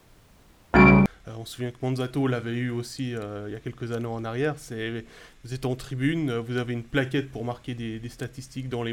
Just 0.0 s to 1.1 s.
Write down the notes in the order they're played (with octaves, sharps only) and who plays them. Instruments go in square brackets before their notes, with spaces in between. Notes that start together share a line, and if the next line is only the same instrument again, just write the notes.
[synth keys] B1 C#3 D7 [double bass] G3 [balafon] A3 C#4 F#4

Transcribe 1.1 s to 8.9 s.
Euh, on se souvient que Manzato l'avait eu aussi il y a quelques années en arrière. C'est vous êtes en tribune, vous avez une plaquette pour marquer des, des statistiques dans les